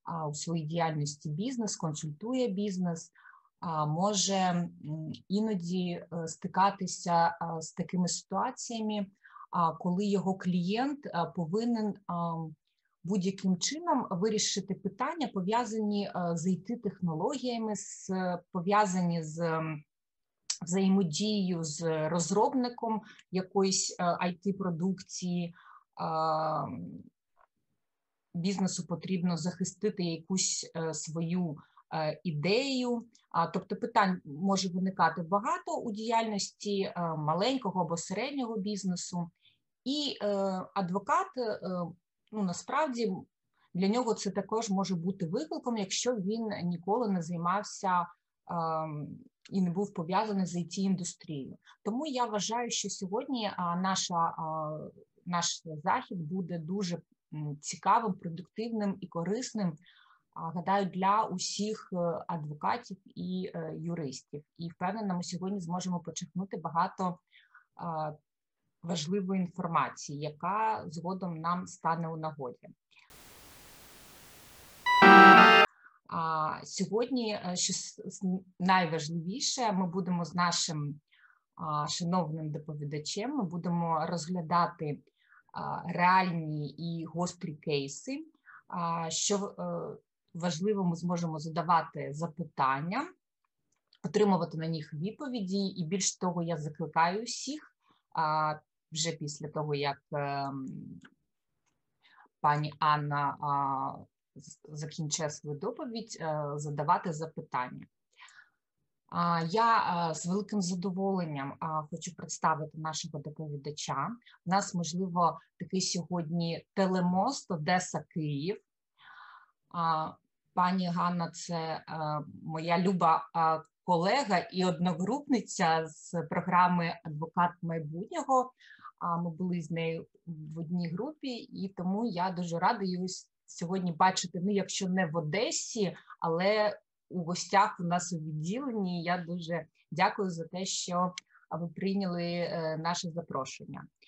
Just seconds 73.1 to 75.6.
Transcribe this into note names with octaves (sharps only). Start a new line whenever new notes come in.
B5
F#3 G3 A#3 E4 G4
G4 A4 D#5 F5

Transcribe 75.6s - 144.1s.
А сьогодні, е, що найважливіше, ми будемо з нашим шановним доповідачем. Ми будемо розглядати реальні і гострі кейси. Що е, важливо, ми зможемо задавати запитання, отримувати на них відповіді, і більш того, я закликаю всіх вже після того, як ем, пані Анна закінчує свою доповідь, е, задавати запитання. Я з великим задоволенням хочу представити нашого доповідача. У нас, можливо, такий сьогодні телемост Одеса Київ. Пані Ганна, це моя люба колега і одногрупниця з програми Адвокат майбутнього. А Ми були з нею в одній групі, і тому я дуже рада її сьогодні бачити. Ну, якщо не в Одесі, але у гостях у нас у відділенні. Я дуже дякую за те, що ви прийняли е, наше запрошення.